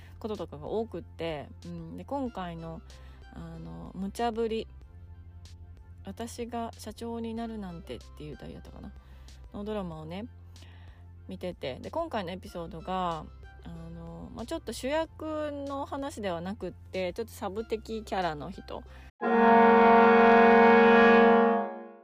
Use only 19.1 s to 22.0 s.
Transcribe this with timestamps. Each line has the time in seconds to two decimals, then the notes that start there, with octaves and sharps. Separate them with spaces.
19.23 G#3 A#3 F4 C#5 F#5 G#5